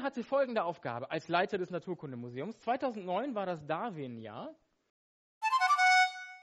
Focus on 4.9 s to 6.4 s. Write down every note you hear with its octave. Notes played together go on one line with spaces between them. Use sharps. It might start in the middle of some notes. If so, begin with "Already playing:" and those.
A5
C6
F#5
D6
F#5